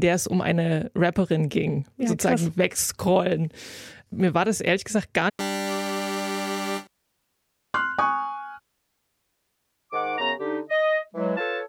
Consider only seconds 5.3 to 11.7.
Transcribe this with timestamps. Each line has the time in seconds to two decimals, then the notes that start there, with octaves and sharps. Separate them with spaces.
5.39 G3 D4 G4
7.74 C6 F6 F#6
7.99 G#5 C#6 D#6 F#6
9.92 G#2 D#3 F#5 D6
10.18 F#2 C#3 B3 A#5
10.39 D3 D#4 G4
10.69 D#5
11.15 E3 F#3 G#3
11.37 F4 A4 B4 C#5 A5